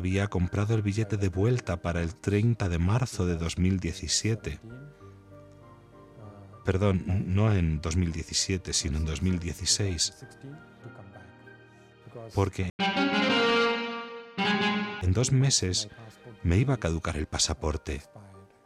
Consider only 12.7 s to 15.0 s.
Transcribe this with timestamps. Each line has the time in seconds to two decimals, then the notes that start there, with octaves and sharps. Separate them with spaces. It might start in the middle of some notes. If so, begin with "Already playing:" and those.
12.80 G3
12.97 C#4
13.13 G#3
13.22 C4
13.30 A#3
14.38 G3
14.45 G#3
14.61 G#3